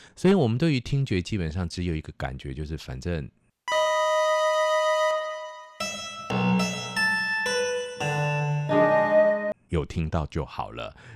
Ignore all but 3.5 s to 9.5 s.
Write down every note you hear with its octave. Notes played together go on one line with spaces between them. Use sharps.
D#5 B5
E5
B1
E5
A5
B4
D3
G#3 D4 D#4 D#5